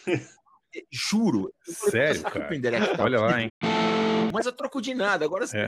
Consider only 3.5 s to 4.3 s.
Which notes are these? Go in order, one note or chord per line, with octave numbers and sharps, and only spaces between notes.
F3 A3 E4 A4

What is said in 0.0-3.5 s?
Juro. Sério, cara? Tá Olha lá, hein?